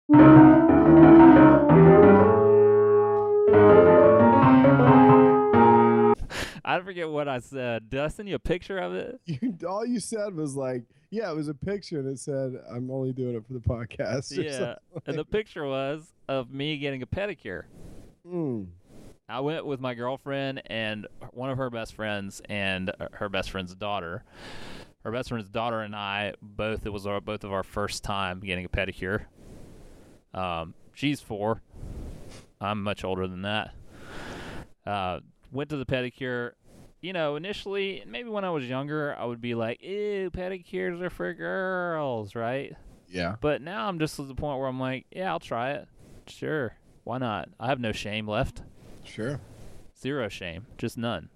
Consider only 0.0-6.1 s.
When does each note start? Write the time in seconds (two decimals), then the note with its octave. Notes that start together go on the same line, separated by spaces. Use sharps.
0.09 C3 D4
0.19 C#2 C#3 D#4
0.36 C2 C3
0.53 E4
0.69 D2 D3
0.81 D3
0.85 D#2 D#3 E4
0.97 D#3
1.02 D2 D3
1.08 E4
1.19 C2 C3
1.30 D#4
1.36 C#2 C#3
1.53 D4
1.69 E2 E3
1.75 G4
1.86 F2 F3
1.97 G#4
2.03 G2 G3
2.19 A2 A3
3.47 A3
3.53 G#2 G#3 G#4
3.69 F2 F3
3.76 A4
3.86 F2 F3
3.98 D5
4.03 A2 A3
4.19 A#2 A#3
4.33 C#4
4.42 C3 C4
4.64 C#3 C#4
4.79 B3
4.86 C3 C4 G#4
5.08 C3 C4
5.53 A#2 A#3